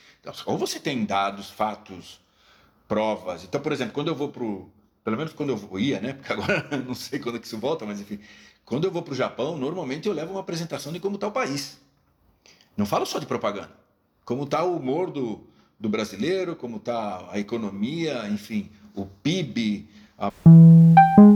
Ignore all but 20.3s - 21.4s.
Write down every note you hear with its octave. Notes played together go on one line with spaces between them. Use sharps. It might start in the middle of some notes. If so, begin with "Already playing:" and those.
E3
G5
G#3